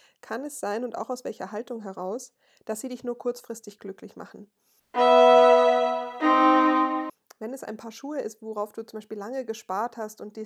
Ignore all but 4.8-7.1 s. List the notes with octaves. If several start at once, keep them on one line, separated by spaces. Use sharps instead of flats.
B3 E5
C4 D#4